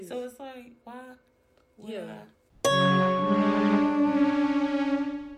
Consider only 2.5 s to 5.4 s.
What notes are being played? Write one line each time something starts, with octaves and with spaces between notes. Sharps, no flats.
C#3 F#3 C#5
G3 G#3 D4
C#4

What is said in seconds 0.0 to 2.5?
Is. So it's like why? yeah.